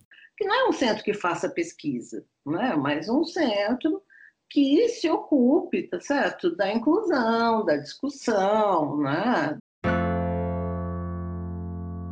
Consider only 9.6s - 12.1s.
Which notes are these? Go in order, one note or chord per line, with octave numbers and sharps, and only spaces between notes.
F2 A3 F#6